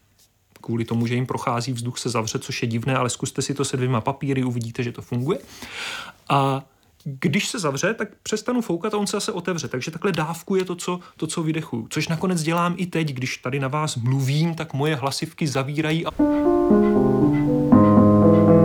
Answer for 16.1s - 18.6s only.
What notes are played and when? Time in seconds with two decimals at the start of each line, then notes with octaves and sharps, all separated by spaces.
16.19 D4
16.45 F4
16.70 G#3
16.96 C3
17.21 D3
17.47 B3
17.72 G#2
17.97 G#2
18.22 E3
18.48 E3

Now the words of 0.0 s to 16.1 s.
kvůli tomu, že jim prochází vzduch, se zavře, což je divné, ale zkuste si to se dvěma papíry, uvidíte, že to funguje. A když se zavře, tak přestanu foukat a on se zase otevře. Takže takhle dávkuje to, co, to, co vydechuju. Což nakonec dělám i teď, když tady na vás mluvím, tak moje hlasivky zavírají a